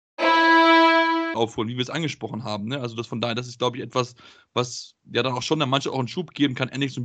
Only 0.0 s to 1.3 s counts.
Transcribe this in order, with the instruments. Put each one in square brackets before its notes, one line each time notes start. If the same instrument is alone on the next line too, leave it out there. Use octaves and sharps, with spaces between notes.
[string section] E4